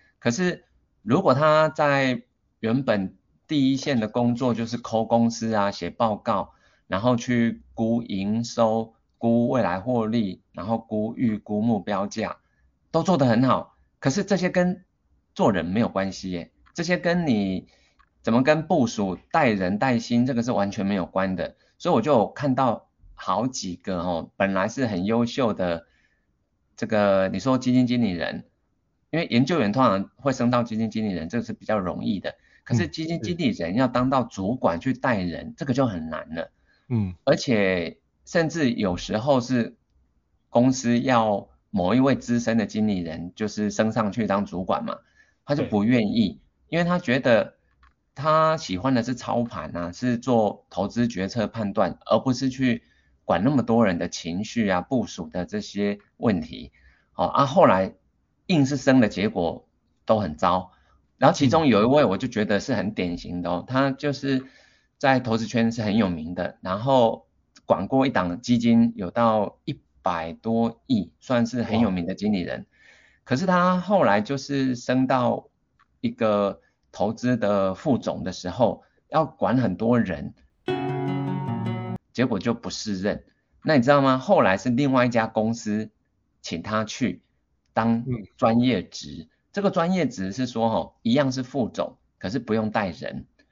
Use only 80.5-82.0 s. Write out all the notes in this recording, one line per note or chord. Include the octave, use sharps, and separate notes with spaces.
C#3 F#4
C#3
F#3
F#3
A#2
F#3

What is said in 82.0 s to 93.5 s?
结果就不适任。那你知道吗？后来是另外一家公司请他去当专业职，这个专业职是说哦，一样是副总。可是不用带人，